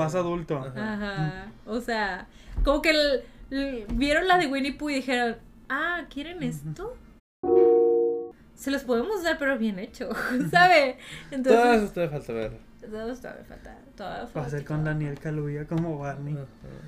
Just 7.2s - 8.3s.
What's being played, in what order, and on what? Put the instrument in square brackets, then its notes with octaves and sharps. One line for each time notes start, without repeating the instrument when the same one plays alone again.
[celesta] D4 F4 A#4 [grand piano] F#4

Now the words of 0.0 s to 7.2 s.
más adulto. Ajá. Ajá. O sea, como que el- vieron la de Winnie Pooh y dijeron, ah, ¿quieren esto?